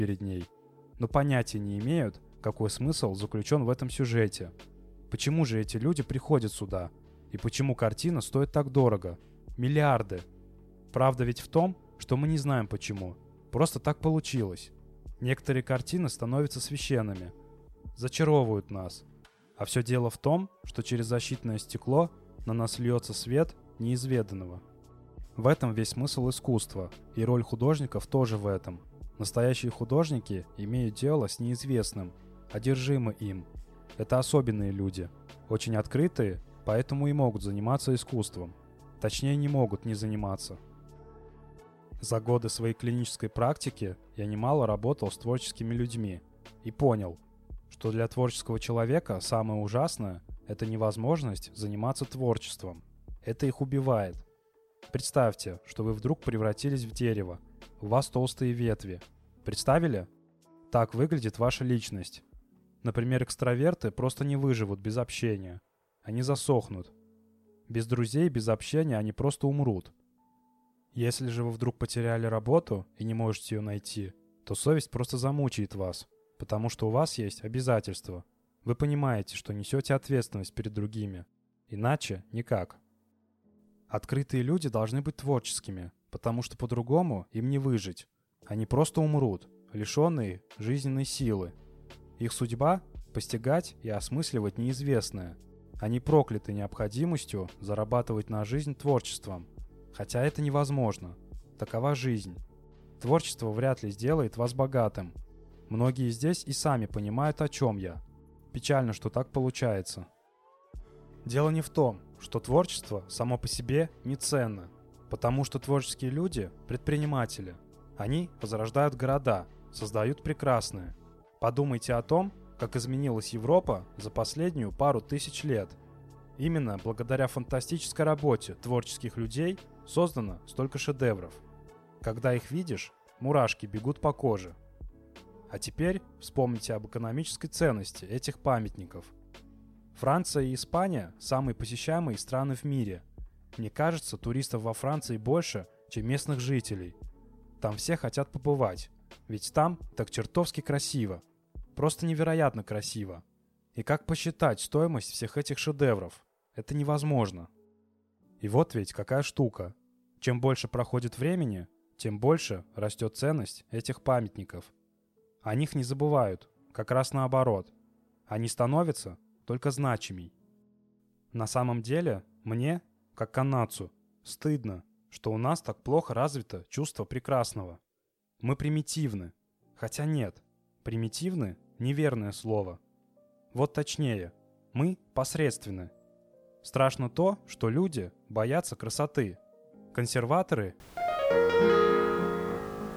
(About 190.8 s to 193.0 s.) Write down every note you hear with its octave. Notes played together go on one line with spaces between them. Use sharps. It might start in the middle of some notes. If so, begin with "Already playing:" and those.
F5
D#5
C#5
F2 A#4
A#4
F3 G#3
G#4
F2
F3 G#3
G#1
G#3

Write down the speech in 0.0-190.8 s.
перед ней, но понятия не имеют, какой смысл заключен в этом сюжете. Почему же эти люди приходят сюда? И почему картина стоит так дорого? Миллиарды. Правда ведь в том, что мы не знаем почему. Просто так получилось. Некоторые картины становятся священными, зачаровывают нас. А все дело в том, что через защитное стекло на нас льется свет неизведанного. В этом весь смысл искусства, и роль художников тоже в этом. Настоящие художники имеют дело с неизвестным, одержимы им. Это особенные люди, очень открытые, поэтому и могут заниматься искусством. Точнее, не могут не заниматься– за годы своей клинической практики я немало работал с творческими людьми и понял, что для творческого человека самое ужасное– это невозможность заниматься творчеством. Это их убивает. Представьте, что вы вдруг превратились в дерево, у вас толстые ветви. Представили? Так выглядит ваша личность. Например, экстраверты просто не выживут без общения. Они засохнут. Без друзей, без общения они просто умрут– если же вы вдруг потеряли работу и не можете ее найти, то совесть просто замучает вас, потому что у вас есть обязательства. Вы понимаете, что несете ответственность перед другими. Иначе никак. Открытые люди должны быть творческими, потому что по-другому им не выжить. Они просто умрут, лишенные жизненной силы. Их судьба– постигать и осмысливать неизвестное. Они прокляты необходимостью зарабатывать на жизнь творчеством– Хотя это невозможно. Такова жизнь. Творчество вряд ли сделает вас богатым. Многие здесь и сами понимают, о чем я. Печально, что так получается. Дело не в том, что творчество само по себе не ценно, потому что творческие люди– предприниматели. Они возрождают города, создают прекрасное. Подумайте о том, как изменилась Европа за последнюю пару тысяч лет. Именно благодаря фантастической работе творческих людей создано столько шедевров. Когда их видишь, мурашки бегут по коже. А теперь вспомните об экономической ценности этих памятников. Франция и Испания– самые посещаемые страны в мире. Мне кажется, туристов во Франции больше, чем местных жителей. Там все хотят побывать, ведь там так чертовски красиво. Просто невероятно красиво. И как посчитать стоимость всех этих шедевров? Это невозможно. И вот ведь какая штука. Чем больше проходит времени, тем больше растет ценность этих памятников. О них не забывают, как раз наоборот. Они становятся только значимей. На самом деле, мне, как канадцу, стыдно, что у нас так плохо развито чувство прекрасного. Мы примитивны. Хотя нет, примитивны— неверное слово. Вот точнее, мы посредственны. Страшно то, что люди боятся красоты. Консерваторы